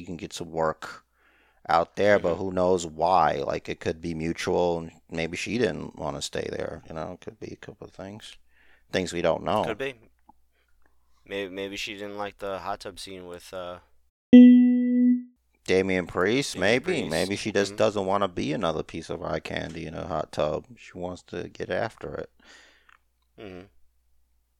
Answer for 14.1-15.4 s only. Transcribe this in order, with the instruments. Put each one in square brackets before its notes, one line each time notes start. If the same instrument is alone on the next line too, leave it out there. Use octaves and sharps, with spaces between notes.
[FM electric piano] B3